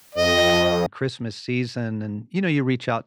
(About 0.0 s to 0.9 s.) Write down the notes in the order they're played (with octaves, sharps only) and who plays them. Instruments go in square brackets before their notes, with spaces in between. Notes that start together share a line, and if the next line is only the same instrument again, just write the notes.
[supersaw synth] F2 [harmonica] D#5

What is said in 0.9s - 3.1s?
christmas season and you know you reach out